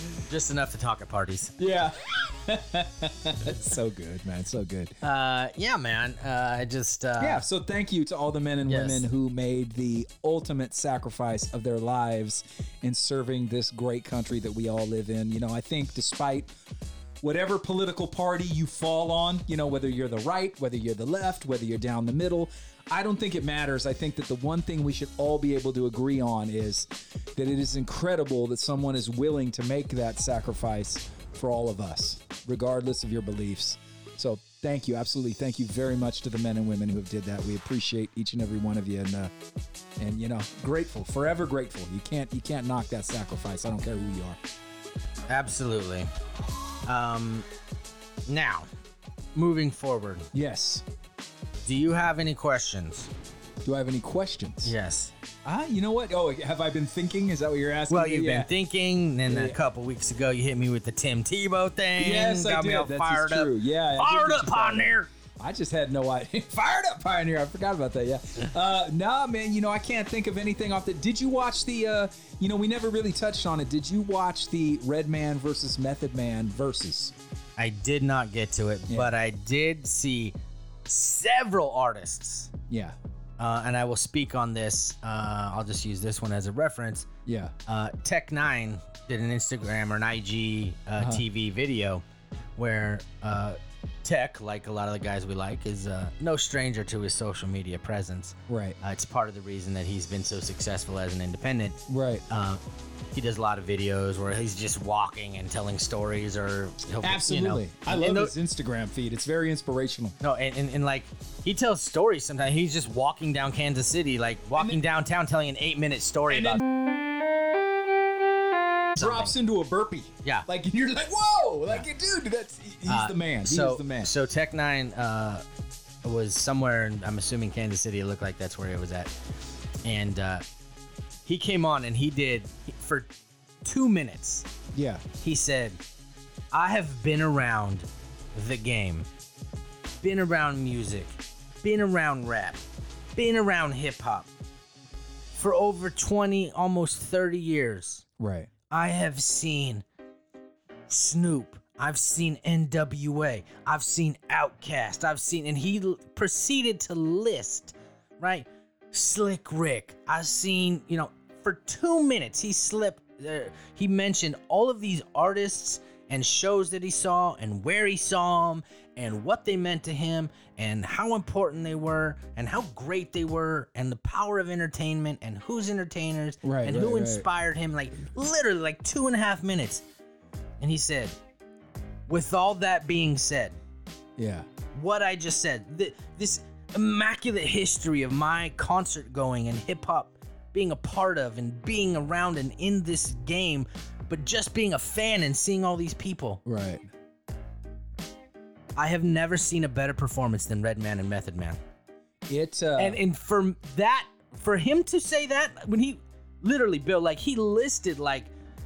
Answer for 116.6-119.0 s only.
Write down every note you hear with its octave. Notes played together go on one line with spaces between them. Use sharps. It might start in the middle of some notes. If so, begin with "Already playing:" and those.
Already playing: C4
D4
D#4
G4
G4
G4
F4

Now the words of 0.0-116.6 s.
Just enough to talk at parties. Yeah. so good, man. So good. Uh, yeah, man. Uh, I just uh, Yeah, so thank you to all the men and Yes. women who made the ultimate sacrifice of their lives in serving this great country that we all live in. You know, I think despite whatever political party you fall on, you know, whether you're the right, whether you're the left, whether you're down the middle, I don't think it matters. I think that the one thing we should all be able to agree on is that it is incredible that someone is willing to make that sacrifice for all of us, regardless of your beliefs. So thank you, absolutely, thank you very much to the men and women who have did that. We appreciate each and every one of you, and uh, and you know, grateful, forever grateful. You can't you can't knock that sacrifice. I don't care who you are. absolutely. Um, now, moving forward, Yes. do you have any questions? Do I have any questions? Yes. Ah, you know what? Oh, have I been thinking? Is that what you're asking? Well, me? you've Yeah. been thinking, and a Yeah. couple weeks ago you hit me with the Tim Tebow thing. Yes, I got me did. all That's fired up. true. Yeah, I fired up you fired on there. I just had no idea. Fired up, Pioneer. I forgot about that. Yeah. Uh, nah, man. You know, I can't think of anything off the. Did you watch the? Uh, you know, we never really touched on it. Did you watch the Redman versus Method Man versus? I did not get to it, Yeah. but I did see several artists, Yeah. Uh, and I will speak on this. Uh, I'll just use this one as a reference. Yeah. uh, Tech N9ne did an Instagram or an IG uh, Uh-huh. TV video where uh, Tech, like a lot of the guys we like, is uh, no stranger to his social media presence. Right. Uh, it's part of the reason that he's been so successful as an independent. Right. Uh, he does a lot of videos where he's just walking and telling stories, or he'll, Absolutely. You know, I love and his Instagram feed. It's very inspirational. no, and, and, and like he tells stories sometimes. He's just walking down Kansas City, like walking downtown, telling an eight-minute story And then